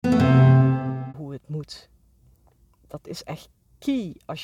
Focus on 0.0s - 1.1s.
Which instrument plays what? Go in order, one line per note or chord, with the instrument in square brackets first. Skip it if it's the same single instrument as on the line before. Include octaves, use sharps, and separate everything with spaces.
[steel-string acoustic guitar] B3
A3
C3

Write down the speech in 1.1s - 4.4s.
hoe het moet. Dat is echt key als